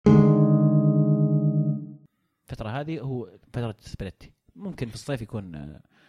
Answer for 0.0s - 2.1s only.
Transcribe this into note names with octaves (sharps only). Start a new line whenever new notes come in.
D3 D#3 G#3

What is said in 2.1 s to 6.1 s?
الفترة هذه هو فترة سباليتي ممكن في الصيف يكون آه،